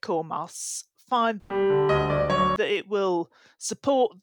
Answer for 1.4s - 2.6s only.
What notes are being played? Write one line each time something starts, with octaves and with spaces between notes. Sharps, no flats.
G3
D3
D2 D#5
D2 D5
F#3 C#5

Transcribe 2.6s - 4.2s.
that it will support